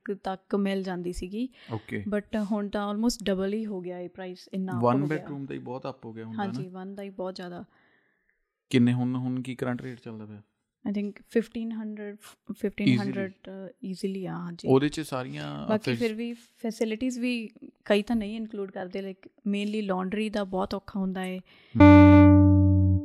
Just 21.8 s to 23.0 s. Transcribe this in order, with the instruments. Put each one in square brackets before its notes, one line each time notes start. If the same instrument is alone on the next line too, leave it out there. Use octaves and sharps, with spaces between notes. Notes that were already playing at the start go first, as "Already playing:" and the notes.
Already playing: [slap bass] F#2 [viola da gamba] D4